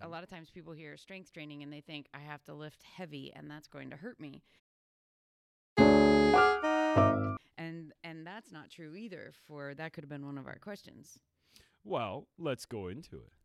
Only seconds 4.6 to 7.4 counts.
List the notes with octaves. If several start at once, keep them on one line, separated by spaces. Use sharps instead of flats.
D2 D4 G#4 C#5
F#5 D6 F6
D#4
G#1 E5 D6